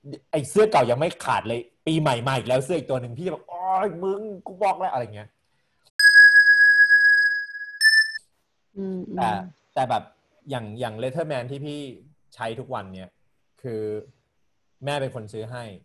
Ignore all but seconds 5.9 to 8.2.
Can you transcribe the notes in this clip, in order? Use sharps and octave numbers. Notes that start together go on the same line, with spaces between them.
G#6
A6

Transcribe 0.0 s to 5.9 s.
ไอ้เสื้อเก่ายังไม่ขาดเลย ปีใหม่มาอีกแล้วเสื้ออีกตัวหนึ่งพี่จะแบบอ๋อมึงกูบอกแล้วอะไรเงี้ย